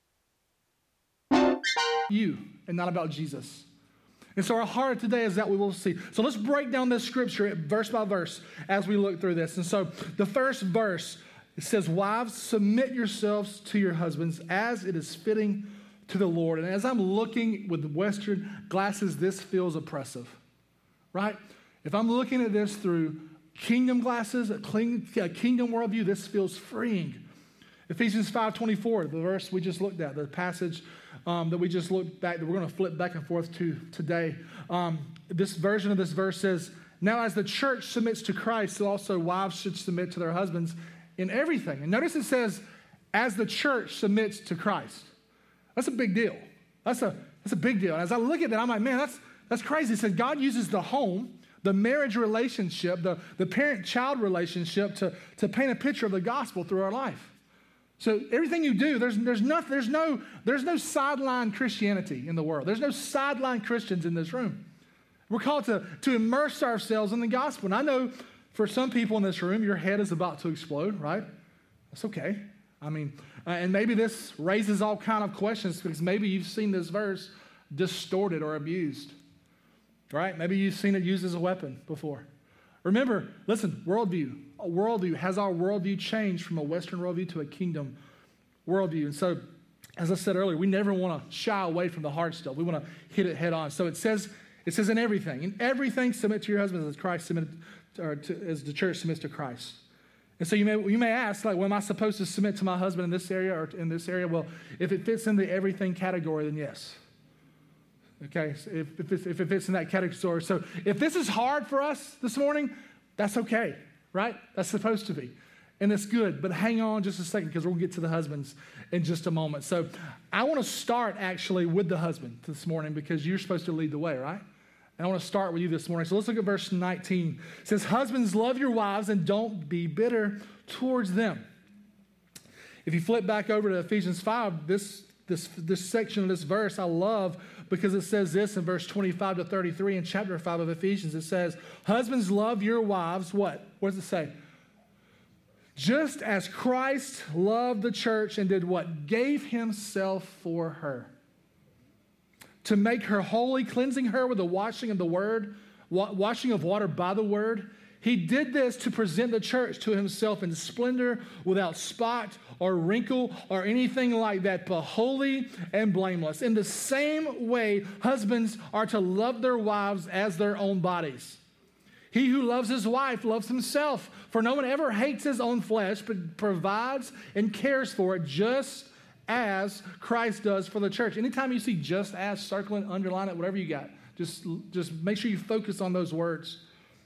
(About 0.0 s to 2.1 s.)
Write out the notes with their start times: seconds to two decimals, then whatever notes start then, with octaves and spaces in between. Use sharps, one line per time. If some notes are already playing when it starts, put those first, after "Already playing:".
1.31 C4 D4 D#4 F4 F#4 A5
1.63 G6 A6 A#6 C7
1.76 A#4 G5 A#5 C6 F#6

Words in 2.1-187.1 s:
you and not about Jesus. And so our heart today is that we will see. So let's break down this scripture verse by verse as we look through this. And so the first verse it says, Wives, submit yourselves to your husbands as it is fitting to the Lord. And as I'm looking with Western glasses, this feels oppressive, right? If I'm looking at this through kingdom glasses, a kingdom worldview, this feels freeing. Ephesians 5.24, the verse we just looked at, the passage um, that we just looked back, that we're going to flip back and forth to today. Um, this version of this verse says, Now as the church submits to Christ, so also wives should submit to their husbands in everything. And notice it says, as the church submits to Christ. That's a big deal. That's a, that's a big deal. And as I look at that, I'm like, man, that's, that's crazy. It says God uses the home, the marriage relationship, the, the parent child relationship to, to paint a picture of the gospel through our life. So everything you do, there's, there's, nothing, there's, no, there's no sideline Christianity in the world. There's no sideline Christians in this room. We're called to, to immerse ourselves in the gospel. And I know for some people in this room, your head is about to explode, right? That's okay. I mean, uh, and maybe this raises all kind of questions because maybe you've seen this verse distorted or abused, right? Maybe you've seen it used as a weapon before. Remember, listen, worldview. A worldview has our worldview changed from a Western worldview to a kingdom worldview. And so, as I said earlier, we never want to shy away from the hard stuff. We want to hit it head on. So it says, it says in everything, in everything, submit to your husband as Christ submitted, or to, as the church submits to Christ. And so you may, you may ask, like, well, am I supposed to submit to my husband in this area or in this area? Well, if it fits in the everything category, then yes. Okay, if, if, if it fits in that category. So if this is hard for us this morning, that's okay, right? That's supposed to be. And it's good, but hang on just a second because we'll get to the husbands in just a moment. So I want to start actually with the husband this morning because you're supposed to lead the way, right? And I want to start with you this morning. So let's look at verse 19. It says, Husbands, love your wives and don't be bitter towards them. If you flip back over to Ephesians 5, this, this, this section of this verse I love because it says this in verse 25 to 33 in chapter 5 of Ephesians. It says, Husbands, love your wives. What? What does it say? Just as Christ loved the church and did what? Gave himself for her. To make her holy, cleansing her with the washing of the word, washing of water by the word he did this to present the church to himself in splendor, without spot or wrinkle or anything like that, but holy and blameless. In the same way, husbands are to love their wives as their own bodies. He who loves his wife loves himself, for no one ever hates his own flesh, but provides and cares for it just as Christ does for the church. Anytime you see just as, circle it, underline it, whatever you got, just, just make sure you focus on those words